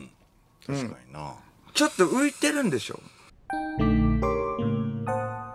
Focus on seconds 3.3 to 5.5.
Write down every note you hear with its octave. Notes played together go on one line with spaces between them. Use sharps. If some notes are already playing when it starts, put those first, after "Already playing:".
D#4 G5
A#1 D3 A3 D#4 D6 B6
G4 A#4 C#5 C6 D6
A2 C#3 A#3
C5 F#5 A5 D#6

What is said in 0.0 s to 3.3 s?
確かにな、ちょっと浮いてるんでしょ。